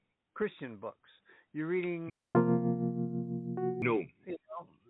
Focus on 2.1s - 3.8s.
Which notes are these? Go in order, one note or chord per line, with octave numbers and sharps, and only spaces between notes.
C3 F3 A#3 F4
F#4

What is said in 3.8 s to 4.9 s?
No. You know,